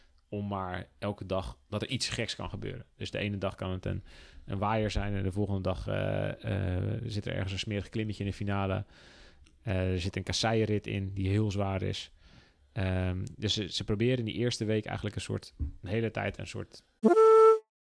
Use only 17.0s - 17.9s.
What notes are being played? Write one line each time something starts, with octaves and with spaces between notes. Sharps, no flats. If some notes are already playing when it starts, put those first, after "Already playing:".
A3
F4
A4